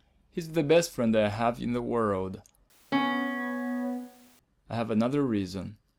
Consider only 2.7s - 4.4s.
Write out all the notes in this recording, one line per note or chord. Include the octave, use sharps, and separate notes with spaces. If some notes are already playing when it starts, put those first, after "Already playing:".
B3 C#4